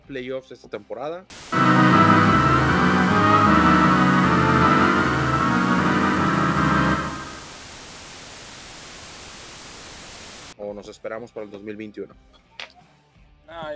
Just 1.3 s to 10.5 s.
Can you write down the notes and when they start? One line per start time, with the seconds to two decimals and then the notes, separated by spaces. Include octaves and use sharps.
1.52 C3 D#3 F#3 B3 E4
1.65 D#4
1.78 D#4
1.91 G#2 E3 G3 B3 D#4 E4
2.05 D#4
2.17 F#4
2.29 D2 C3 D#3 E4
2.40 E4
2.49 F4
2.59 F#4
2.68 F2 D3 F#3 B3 G4
3.07 G#2 D#3 G#3 C#4 G4
3.20 D#4
3.33 E4
3.46 D#2 D#3 F#3 B3 D4 E4
3.84 C#3 F#3 B3 D#4
4.23 E2 C3 F3 A3 D4
4.62 F2 D3 G3 B3 D#4 E4
4.81 F4
4.96 F4
5.00 D2 C3 D#3 F#4
5.19 E4
5.39 B2 F#3 A#3 C#4 D#4
5.77 F2 D3 G3 B3 D#4
6.17 F2 C#3 E3 G3
6.55 D2 C#3 E3 G3 C4 D#4